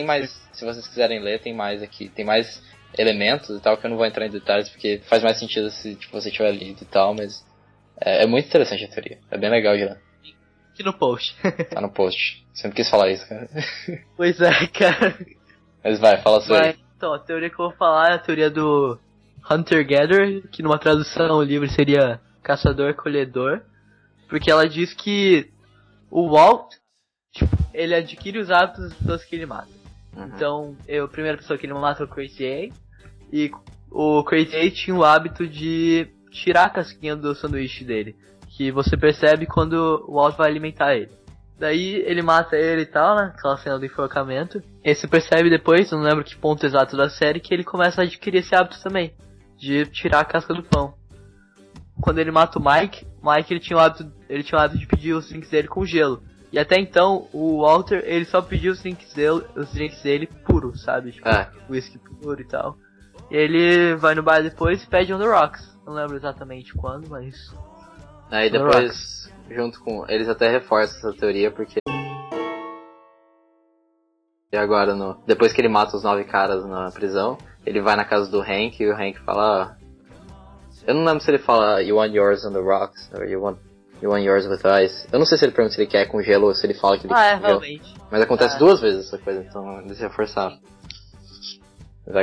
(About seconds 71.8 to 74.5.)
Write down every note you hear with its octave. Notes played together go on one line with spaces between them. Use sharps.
C#3 A4 G5 C#6 E7
E4 A4 A#4 C#5 C#6